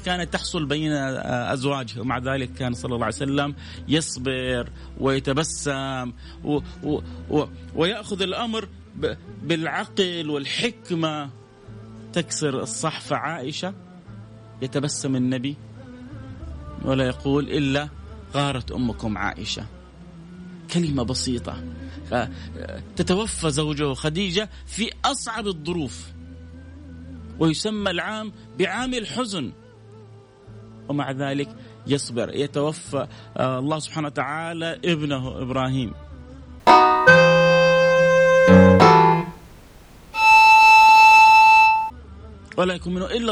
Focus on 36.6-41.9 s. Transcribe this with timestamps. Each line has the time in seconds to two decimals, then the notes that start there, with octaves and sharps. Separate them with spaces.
36.67 B3 D#4 F#4
37.07 E3 C5
38.48 F#2
38.80 E3 G3 F4 F#4 A4
40.16 A5 E6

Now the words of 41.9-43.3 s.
ولا يكون منه إلا